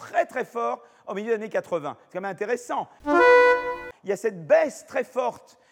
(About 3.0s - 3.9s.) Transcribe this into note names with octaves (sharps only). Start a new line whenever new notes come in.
D4
F4
B4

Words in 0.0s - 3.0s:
très très fort au milieu des années 80. C'est quand même intéressant.